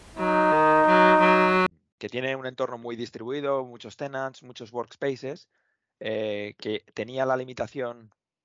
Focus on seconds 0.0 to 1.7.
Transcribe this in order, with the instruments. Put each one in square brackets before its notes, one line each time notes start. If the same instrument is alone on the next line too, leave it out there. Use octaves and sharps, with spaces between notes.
[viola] F#3 [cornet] D#4
[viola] D#3
F#3
F#3